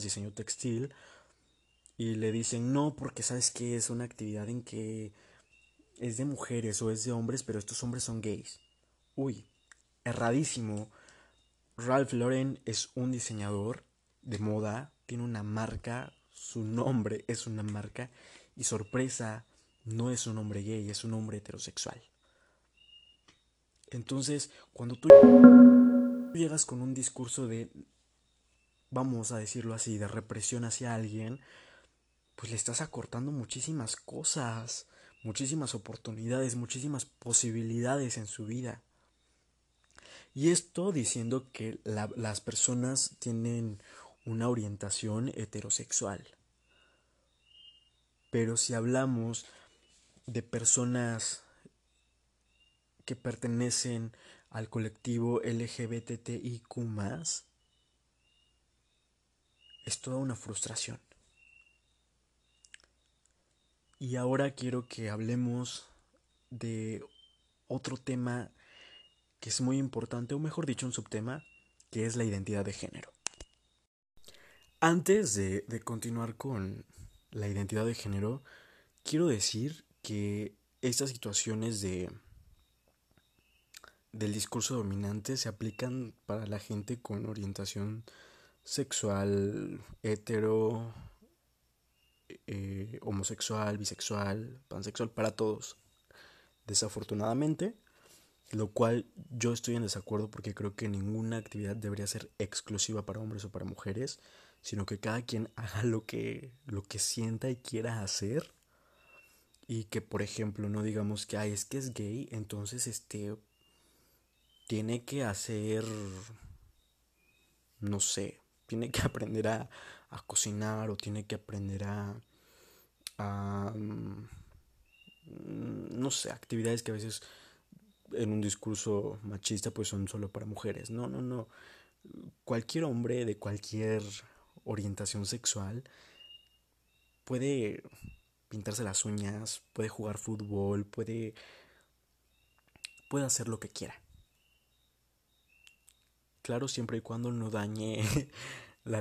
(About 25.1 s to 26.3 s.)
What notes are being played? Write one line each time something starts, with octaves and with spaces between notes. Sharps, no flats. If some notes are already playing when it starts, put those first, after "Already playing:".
Already playing: G#4 C#5
B3
B3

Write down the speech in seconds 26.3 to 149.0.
llegas con un discurso de, vamos a decirlo así, de represión hacia alguien, pues le estás acortando muchísimas cosas, muchísimas oportunidades, muchísimas posibilidades en su vida. Y esto diciendo que las personas tienen una orientación heterosexual. Pero si hablamos de personas que pertenecen al colectivo LGBTIQ es toda una frustración. Y ahora quiero que hablemos de otro tema que es muy importante, o mejor dicho, un subtema, que es la identidad de género. Antes de, de continuar con la identidad de género, quiero decir que estas situaciones de del discurso dominante se aplican para la gente con orientación sexual, hetero, eh, homosexual, bisexual, pansexual, para todos. Desafortunadamente, lo cual yo estoy en desacuerdo porque creo que ninguna actividad debería ser exclusiva para hombres o para mujeres, sino que cada quien haga lo que, lo que sienta y quiera hacer. Y que por ejemplo no digamos que ay es que es gay entonces este tiene que hacer no sé, tiene que aprender a, a cocinar o tiene que aprender a, a, mm, no sé, actividades que a veces en un discurso machista pues son solo para mujeres. No, no, no. Cualquier hombre de cualquier orientación sexual puede pintarse las uñas, puede jugar fútbol, puede puede hacer lo que quiera. Claro, siempre y cuando no dañe la